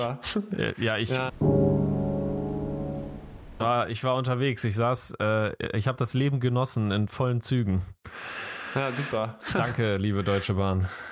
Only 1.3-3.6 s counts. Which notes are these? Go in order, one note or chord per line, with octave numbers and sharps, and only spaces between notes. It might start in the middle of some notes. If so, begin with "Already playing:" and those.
D2 G#2 G3 C#4